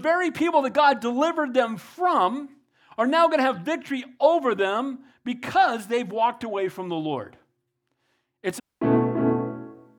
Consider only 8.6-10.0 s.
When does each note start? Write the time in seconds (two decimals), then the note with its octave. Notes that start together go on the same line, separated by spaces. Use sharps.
8.81 B2 A3 C#4 E4
9.15 B2 A3 C#4 E4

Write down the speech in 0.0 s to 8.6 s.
very people that God delivered them from are now going to have victory over them because they've walked away from the Lord. It's